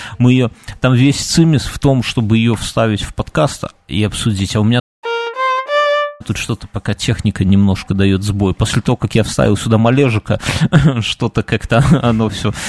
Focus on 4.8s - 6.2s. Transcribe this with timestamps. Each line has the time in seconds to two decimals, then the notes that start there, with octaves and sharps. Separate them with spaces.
5.04 A#4
5.36 C5
5.69 D5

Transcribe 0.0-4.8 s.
мы ее... Там весь цимис в том, чтобы ее вставить в подкаст и обсудить, а у меня